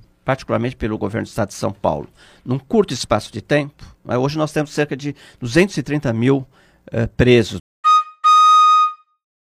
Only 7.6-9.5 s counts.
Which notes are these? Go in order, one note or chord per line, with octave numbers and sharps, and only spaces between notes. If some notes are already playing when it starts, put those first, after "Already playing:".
D#6
D#6